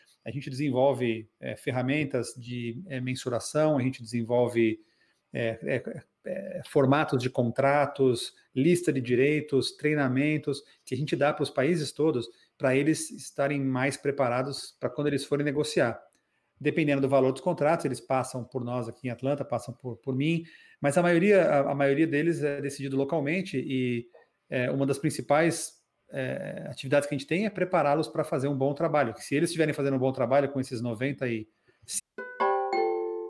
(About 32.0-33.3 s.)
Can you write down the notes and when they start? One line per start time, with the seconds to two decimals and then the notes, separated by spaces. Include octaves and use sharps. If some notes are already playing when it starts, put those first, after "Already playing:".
32.18 B4
32.40 G4 C5 D5 G5 A5 B5
32.73 F4 A4 G5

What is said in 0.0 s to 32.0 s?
a gente desenvolve é, ferramentas de é, mensuração, a gente desenvolve é, é, é, formatos de contratos, lista de direitos, treinamentos que a gente dá para os países todos para eles estarem mais preparados para quando eles forem negociar. Dependendo do valor dos contratos, eles passam por nós aqui em Atlanta, passam por, por mim, mas a maioria, a, a maioria deles é decidido localmente e é, uma das principais é, atividades que a gente tem é prepará-los para fazer um bom trabalho. se eles estiverem fazendo um bom trabalho com esses 95%